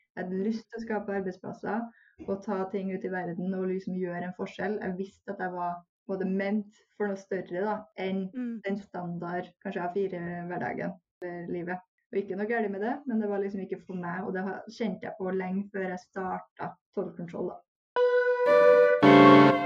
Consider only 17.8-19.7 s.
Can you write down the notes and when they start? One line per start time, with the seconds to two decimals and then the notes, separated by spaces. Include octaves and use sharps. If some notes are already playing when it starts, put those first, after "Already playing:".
17.96 B4
18.46 D5
19.03 G2 C#3 A3 C5 F5 C#6